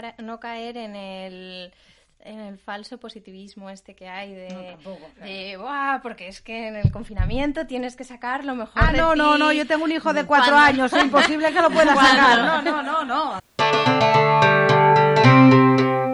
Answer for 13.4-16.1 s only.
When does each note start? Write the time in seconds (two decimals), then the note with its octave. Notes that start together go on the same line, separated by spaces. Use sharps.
13.59 D3 A3 D4
13.73 A3 D4
13.86 D3 C4
14.01 A3
14.14 D3
14.42 G3
14.69 D3
14.96 G3
15.16 A3
15.24 C3 C4
15.51 C3
15.78 C3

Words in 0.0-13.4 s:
no caer en el en el falso positivismo este que hay de, No, tampoco, claro. de "Buah, porque es que en el confinamiento tienes que sacar lo mejor Ah, de no, ti". no, no, yo tengo un hijo de cuatro Cuando- años, es imposible que lo pueda sacar. No, no, no, no.